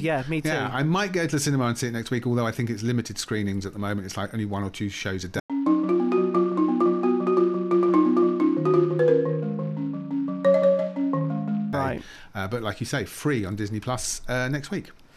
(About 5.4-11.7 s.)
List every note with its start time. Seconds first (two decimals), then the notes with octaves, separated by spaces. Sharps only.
5.50 C#4
5.66 F#3 D#4
5.84 F#3
5.89 F4
6.00 B3
6.12 F#4
6.18 F#3
6.34 F#3 F4
6.51 F#3
6.57 D#4
6.68 B3
6.80 F#3 F4
7.03 B3 F#4
7.20 F#3
7.27 F#4
7.37 F#3 F4
7.54 F#3
7.71 F#3 F4
7.83 F4
7.88 F#3
7.94 D#4
8.05 B3
8.17 F4
8.22 F#3
8.40 C#4 D#4
8.57 D#3
8.65 F#4
8.74 D#3 F4
8.91 D#3
8.99 B4
9.08 C#4 A#4
9.25 D#3
9.42 G#3
9.59 D#3
9.77 C#4
9.93 F#3
10.11 C#4
10.28 F#3
10.45 F#3 C#5
10.54 D#5
10.62 F#3 C#5
10.79 F#3 D#5
10.96 C#4
11.13 D#3
11.30 G#3
11.48 G#3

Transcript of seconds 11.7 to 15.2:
Right. Uh, but like you say, free on Disney Plus uh, next week.